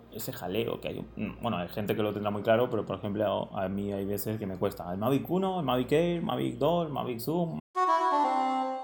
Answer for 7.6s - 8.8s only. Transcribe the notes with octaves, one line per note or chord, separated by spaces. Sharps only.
F#4
E4
F#4
D4
C4